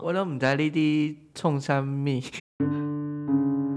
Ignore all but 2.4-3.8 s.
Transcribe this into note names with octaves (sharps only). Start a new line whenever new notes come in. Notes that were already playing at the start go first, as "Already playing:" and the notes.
D3
C#3